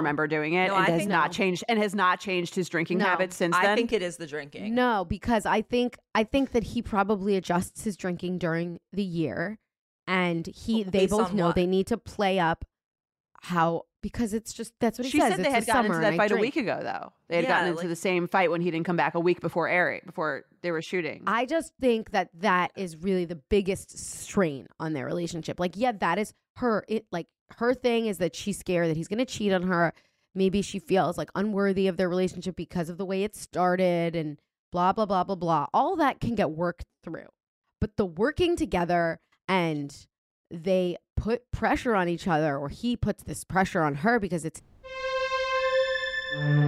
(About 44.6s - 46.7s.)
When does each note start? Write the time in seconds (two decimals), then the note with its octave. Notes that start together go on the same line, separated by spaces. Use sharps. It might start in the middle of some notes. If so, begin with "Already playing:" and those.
44.82 C5
45.13 C5
45.52 A6
46.29 D3